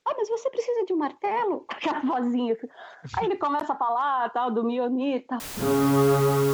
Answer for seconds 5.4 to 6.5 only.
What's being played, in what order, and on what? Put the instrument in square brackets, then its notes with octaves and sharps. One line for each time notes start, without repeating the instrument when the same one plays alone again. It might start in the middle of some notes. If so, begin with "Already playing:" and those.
[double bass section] C#3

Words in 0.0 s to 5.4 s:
Ah, mas você precisa de um martelo? Com aquela vozinha. assim. Aí ele começa a falar tal, do Mjolnir e tal.